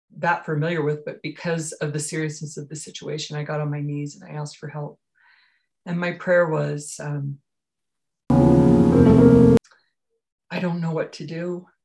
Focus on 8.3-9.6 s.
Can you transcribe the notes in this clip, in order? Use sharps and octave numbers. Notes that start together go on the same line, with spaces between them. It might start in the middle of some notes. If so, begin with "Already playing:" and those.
Already playing: D#2 C#3 E3 B3 C#4
F3
D#2
F1 A#3 C4
A3
F2 A#3